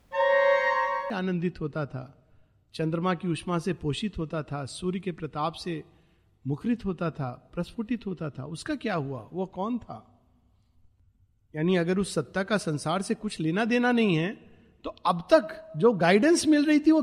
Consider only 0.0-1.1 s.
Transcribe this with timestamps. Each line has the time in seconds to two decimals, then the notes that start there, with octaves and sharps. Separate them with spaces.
0.14 C5 C#5 A#5